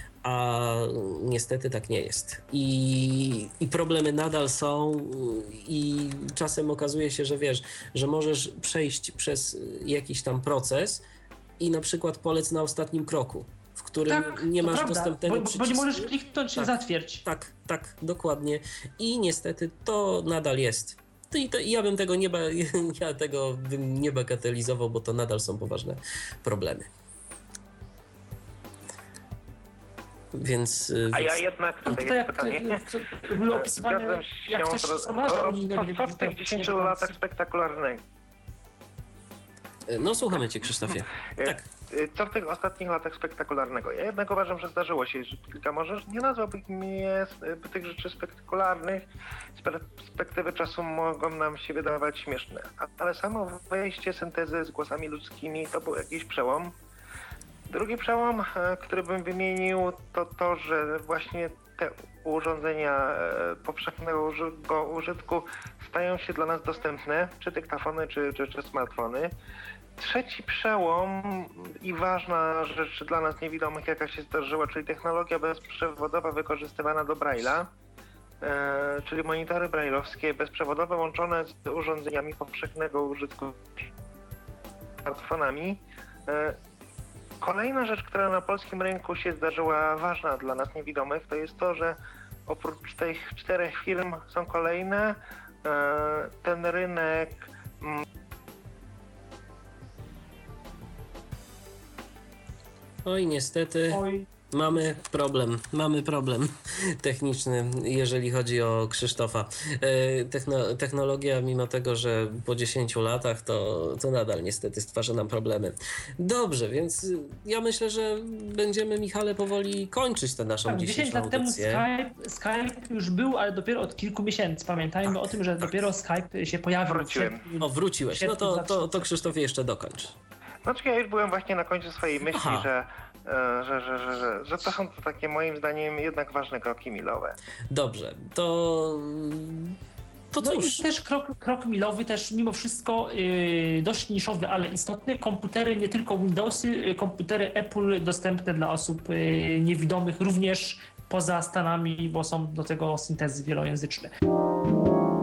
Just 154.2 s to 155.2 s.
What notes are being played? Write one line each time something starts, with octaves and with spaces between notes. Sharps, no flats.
F3 D4 D#4 F4 G4
E3 G3 A3 D#4
C#4 F4 G4 C#5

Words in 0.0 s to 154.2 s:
A niestety tak nie jest. I, I problemy nadal są, i czasem okazuje się, że wiesz, że możesz przejść przez jakiś tam proces i na przykład polec na ostatnim kroku w którym tak, nie masz prawda, dostępnego bo, bo nie możesz kliknąć tak, zatwierdź. Tak, tak, dokładnie. I niestety to nadal jest. I to, ja bym tego nie, ja tego bym nie bagatelizował, bo to nadal są poważne problemy. Więc, A ja jednak tutaj jest pytanie. Było opisywanie, jak co w tych 10 latach spektakularnego? No słuchamy Cię Krzysztofie. Tak. Co w tych ostatnich latach spektakularnego? Ja jednak uważam, że zdarzyło się że kilka, może nie nazwałbym je tych rzeczy spektakularnych, z perspektywy czasu mogą nam się wydawać śmieszne, ale samo wejście syntezy z głosami ludzkimi to był jakiś przełom, Drugi przełom, e, który bym wymienił, to to, że właśnie te urządzenia e, powszechnego użytku stają się dla nas dostępne, czy dyktafony, czy, czy, czy smartfony. Trzeci przełom i ważna rzecz dla nas niewidomych, jaka się zdarzyła, czyli technologia bezprzewodowa wykorzystywana do Braille'a, e, czyli monitory brailleowskie bezprzewodowe łączone z urządzeniami powszechnego użytku smartfonami. Kolejna rzecz, która na polskim rynku się zdarzyła ważna dla nas niewidomych, to jest to, że oprócz tych czterech firm są kolejne. E, ten rynek mm, Oj, niestety. Oj. Mamy problem, mamy problem techniczny, jeżeli chodzi o Krzysztofa. E, techno, technologia, mimo tego, że po 10 latach, to, to nadal niestety stwarza nam problemy. Dobrze, więc ja myślę, że będziemy, Michale, powoli kończyć tę naszą tak, dzisiejszą 10 lat temu Skype, Skype już był, ale dopiero od kilku miesięcy. Pamiętajmy tak, o tym, że tak. dopiero Skype się pojawił. Wróciłem. O, wróciłeś. No to, to, to Krzysztofie jeszcze dokończ. Znaczy ja już byłem właśnie na końcu swojej myśli, Aha. że że, że, że, że, że to są to takie moim zdaniem jednak ważne kroki milowe. Dobrze, to to no i też krok, krok milowy, też mimo wszystko yy, dość niszowy, ale istotny. Komputery, nie tylko Windowsy, y, komputery Apple dostępne dla osób yy, niewidomych również poza Stanami, bo są do tego syntezy wielojęzyczne.